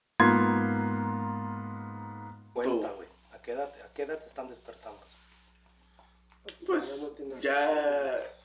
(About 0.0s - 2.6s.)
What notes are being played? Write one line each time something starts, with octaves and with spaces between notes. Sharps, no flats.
G#2 A#3 B3 F4 C6 G#6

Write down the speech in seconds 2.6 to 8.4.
cuenta, güey? ¿A qué edad, a qué edad te están despertando? Pues Ya